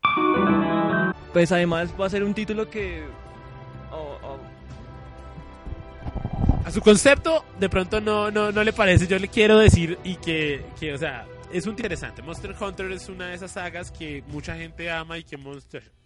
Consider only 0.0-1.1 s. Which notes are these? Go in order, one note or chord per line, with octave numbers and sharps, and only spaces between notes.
D6
D#4 F#4
G3 C4 F4 B4
G3 A3 D4 E4
E3 G#3 E4
F#3 G6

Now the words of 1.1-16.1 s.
Pues además va a ser un título que... A su concepto, de pronto no, no, no le parece. Yo le quiero decir y que, que o sea, es interesante. Monster Hunter es una de esas sagas que mucha gente ama y que Monster